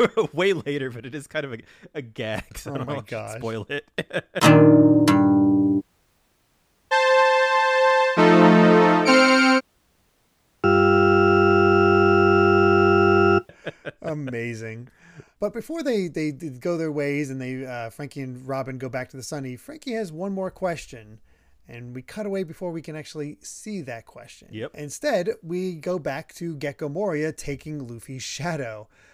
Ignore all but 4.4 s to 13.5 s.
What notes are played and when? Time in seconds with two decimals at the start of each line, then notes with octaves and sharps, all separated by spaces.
4.41 F#2 A#2 D#3 D4
5.08 G2
6.91 C5 A5
8.16 F3 A3 D#4 A4
9.05 C4 C5 F6 C#7 D7
10.64 G2 F4 G4 E6 F6